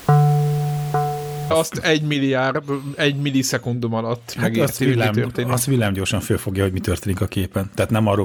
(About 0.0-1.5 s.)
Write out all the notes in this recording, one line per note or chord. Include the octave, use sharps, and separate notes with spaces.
D3
D3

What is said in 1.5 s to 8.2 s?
azt egy milliárd, egy millisekundum alatt hát megérti, azt villám, mi történik. Azt villám gyorsan fölfogja, hogy mi történik a képen. Tehát nem arról